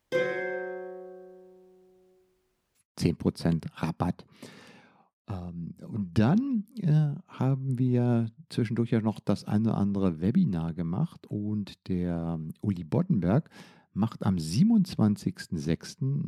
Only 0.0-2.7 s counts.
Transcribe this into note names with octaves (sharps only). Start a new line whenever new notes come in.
F#3 C5